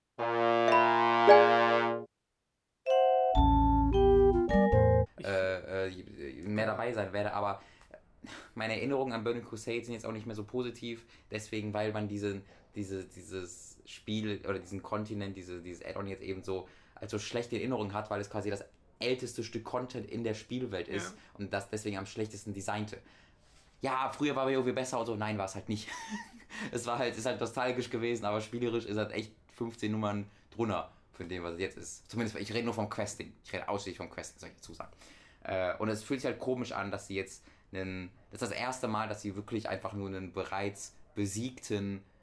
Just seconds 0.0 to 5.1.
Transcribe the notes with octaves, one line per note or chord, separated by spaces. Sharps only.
A#2 F4
E5 B5
G#4 D5 G#5
C5 E5 F#5
A1 D#2 C#4 A5
B3 G4 G5
F4
G3 B3 A#4 D5 G#5
E2 A2 C5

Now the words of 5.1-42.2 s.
äh, äh, mehr dabei sein werde. Aber meine Erinnerungen an Burning Crusade sind jetzt auch nicht mehr so positiv, deswegen, weil man diesen, diese, dieses Spiel oder diesen Kontinent, diese, dieses Add-on jetzt eben so als so schlechte Erinnerung hat, weil es quasi das älteste Stück Content in der Spielwelt ist Ja. und das deswegen am schlechtesten designte. Ja, früher war WoW besser und so, nein, war es halt nicht. es war halt, ist halt nostalgisch gewesen, aber spielerisch ist halt echt 15 Nummern drunter von dem, was es jetzt ist. Zumindest, ich rede nur vom Questing. Ich rede ausschließlich vom Questing, soll ich dazu sagen. Äh, und es fühlt sich halt komisch an, dass sie jetzt einen, das ist das erste Mal, dass sie wirklich einfach nur einen bereits besiegten